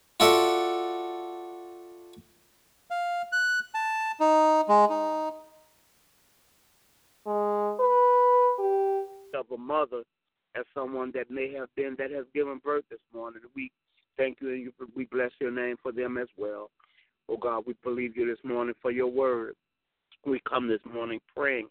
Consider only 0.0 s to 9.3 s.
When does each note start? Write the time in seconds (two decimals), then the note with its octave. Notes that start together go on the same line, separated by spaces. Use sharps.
0.20 F4 F#4 A4 D5 E5 F#5
2.90 F5
3.32 F#6
3.74 A5
4.20 D#4
4.68 G#3
4.90 D#4
7.26 G#3
7.80 B4
8.59 G4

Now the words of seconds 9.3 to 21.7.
of a mother as someone that may have been that has given birth this morning. We thank you and you, we bless your name for them as well. Oh God, we believe you this morning for your word. We come this morning praying